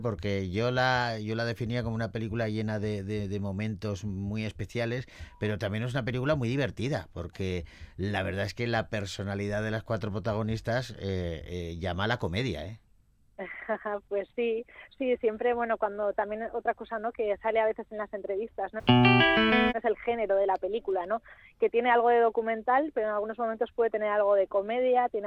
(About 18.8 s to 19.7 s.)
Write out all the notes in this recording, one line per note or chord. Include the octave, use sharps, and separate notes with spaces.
B2
G4
E4
A3
B3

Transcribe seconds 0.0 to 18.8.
porque yo la, yo la definía como una película llena de, de- de momentos muy especiales, pero también es una película muy divertida, porque la verdad es que la personalidad de las cuatro protagonistas eh, eh, llama a la comedia. ¿eh? pues sí, sí, siempre, bueno, cuando también otra cosa, ¿no? Que sale a veces en las entrevistas, ¿no?